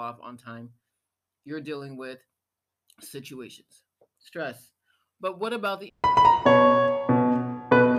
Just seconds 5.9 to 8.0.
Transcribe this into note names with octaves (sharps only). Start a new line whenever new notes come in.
B5
B5
A#5
B2 C#5
B2
B2 B4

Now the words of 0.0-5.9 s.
off on time. You're dealing with situations. Stress but what about the